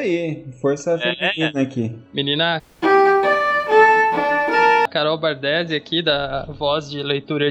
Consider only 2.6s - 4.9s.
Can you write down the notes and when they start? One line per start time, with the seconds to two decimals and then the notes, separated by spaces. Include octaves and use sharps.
2.82 G4
3.23 D5
3.69 A4
4.12 D4
4.50 A#4 A5